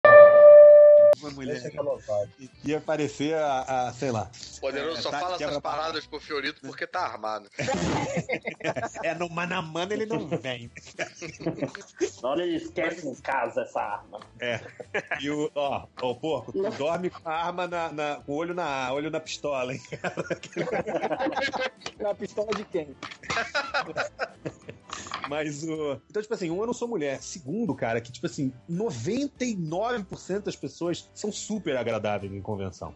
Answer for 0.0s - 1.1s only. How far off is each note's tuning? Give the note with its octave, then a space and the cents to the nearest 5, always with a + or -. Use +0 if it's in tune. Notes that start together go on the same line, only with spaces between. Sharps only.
D5 +10